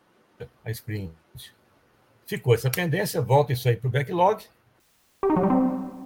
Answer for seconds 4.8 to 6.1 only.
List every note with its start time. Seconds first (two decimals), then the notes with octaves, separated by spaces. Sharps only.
5.23 G4
5.30 D#4
5.36 F#3
5.43 G3
5.50 C4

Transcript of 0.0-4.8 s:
a sprint. Ficou essa pendência, volta isso aí para o backlog.